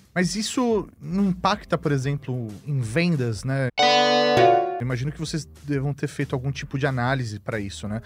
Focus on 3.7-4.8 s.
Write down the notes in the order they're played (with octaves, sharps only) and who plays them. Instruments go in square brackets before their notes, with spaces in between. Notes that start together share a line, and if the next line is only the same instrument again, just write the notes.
[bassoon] D3 [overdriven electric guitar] B4 F#5
[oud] F4 F#4 C#5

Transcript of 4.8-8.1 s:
Imagino que vocês devam ter feito algum tipo de análise para isso, né?